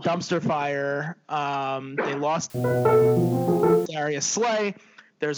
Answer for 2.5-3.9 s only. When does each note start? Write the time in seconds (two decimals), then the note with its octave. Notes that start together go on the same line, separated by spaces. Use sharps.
2.54 B2
2.64 B4
2.70 B2
2.85 B2 A4
3.01 B2
3.16 F3
3.32 C4
3.47 F3 G#4
3.63 F3 A4